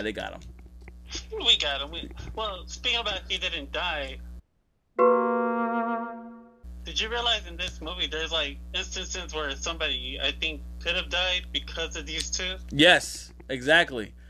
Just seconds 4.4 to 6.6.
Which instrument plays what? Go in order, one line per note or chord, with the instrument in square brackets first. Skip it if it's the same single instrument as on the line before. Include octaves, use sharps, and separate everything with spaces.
[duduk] A#3 [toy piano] F#4 G4 B4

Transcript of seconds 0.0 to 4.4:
They got him. We got him. We, well, speaking about he didn't die,